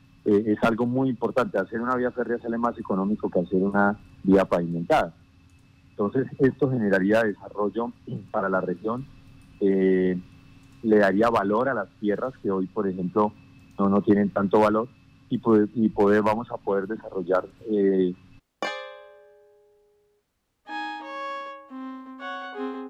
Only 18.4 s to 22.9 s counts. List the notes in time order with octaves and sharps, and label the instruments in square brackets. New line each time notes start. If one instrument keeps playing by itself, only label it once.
[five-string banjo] G#4 C5 D5
[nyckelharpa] D#4 G#5
C#5
C4
C#5 F#5
C4 G#4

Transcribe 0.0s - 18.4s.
eh, es algo muy importante. Hacer una vía férrea sale más económico que hacer una vía pavimentada. Entonces, esto generaría desarrollo para la región. Eh, le daría valor a las tierras que hoy, por ejemplo, no, no tienen tanto valor y, poder, y poder vamos a poder desarrollar eh,